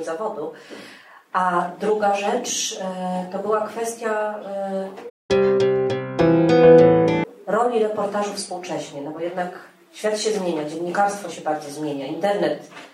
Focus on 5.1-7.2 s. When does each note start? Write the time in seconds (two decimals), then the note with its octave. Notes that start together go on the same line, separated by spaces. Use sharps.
5.30 C3 G3
5.60 C3
5.90 C3
6.19 E3 F3
6.49 B3
6.63 E3
6.78 A2
7.08 D4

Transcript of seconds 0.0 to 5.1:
zawodu. A druga rzecz e, to była kwestia e,